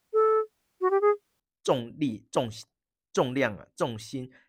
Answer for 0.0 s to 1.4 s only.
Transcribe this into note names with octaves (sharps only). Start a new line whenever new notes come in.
A4
F#4
G4
G#4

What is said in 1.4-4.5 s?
重力重重量啊，重心